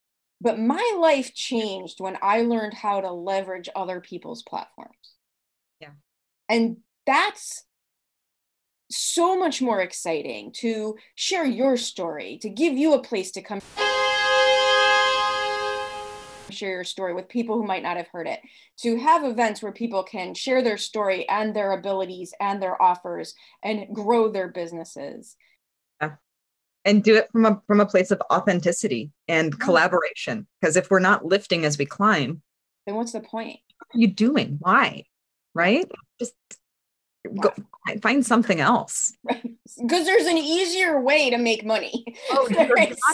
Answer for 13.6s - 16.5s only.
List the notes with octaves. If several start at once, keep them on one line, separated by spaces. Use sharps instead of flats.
G#4 C5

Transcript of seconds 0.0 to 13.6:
but my life changed when I learned how to leverage other people's platforms. Yeah. And that's so much more exciting to share your story, to give you a place to come